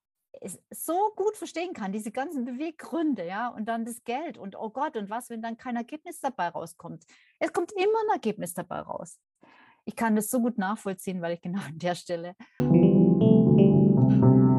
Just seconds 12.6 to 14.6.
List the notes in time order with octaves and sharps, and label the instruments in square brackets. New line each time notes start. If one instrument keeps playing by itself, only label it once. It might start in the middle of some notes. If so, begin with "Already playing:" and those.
Already playing: [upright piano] D2 [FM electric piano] B3
[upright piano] E3 [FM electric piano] F3
[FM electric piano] G3
[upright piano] E3
[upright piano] C3 [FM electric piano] A3
[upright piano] D2
[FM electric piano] G3
[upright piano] D2
C3
C3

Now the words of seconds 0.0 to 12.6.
es so gut verstehen kann, diese ganzen Beweggründe, ja, und dann das Geld und oh Gott, und was, wenn dann kein Ergebnis dabei rauskommt? Es kommt immer ein Ergebnis dabei raus. Ich kann das so gut nachvollziehen, weil ich genau an der Stelle